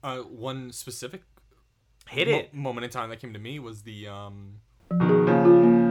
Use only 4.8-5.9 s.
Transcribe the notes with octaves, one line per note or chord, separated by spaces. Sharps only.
F3
B2 D#3
G#4
C#3 F3 A#3
F4
A#3